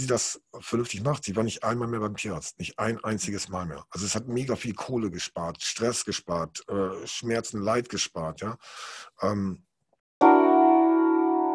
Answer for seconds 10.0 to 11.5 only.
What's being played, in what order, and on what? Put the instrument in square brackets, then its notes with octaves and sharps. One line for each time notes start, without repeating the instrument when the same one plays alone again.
[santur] D4 E4 F#4 A#4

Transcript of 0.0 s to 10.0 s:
sie das vernünftig macht, sie war nicht einmal mehr beim Tierarzt, nicht ein einziges Mal mehr. Also es hat mega viel Kohle gespart, Stress gespart, äh, Schmerzen, Leid gespart. Ja? Ähm,